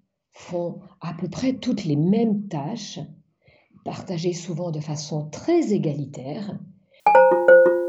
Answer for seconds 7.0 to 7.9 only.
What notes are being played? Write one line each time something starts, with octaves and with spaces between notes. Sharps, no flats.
G#5
C5 A#5
F4
C5
F4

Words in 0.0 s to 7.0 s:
font à peu près toutes les mêmes tâches, partagées souvent de façon très égalitaire,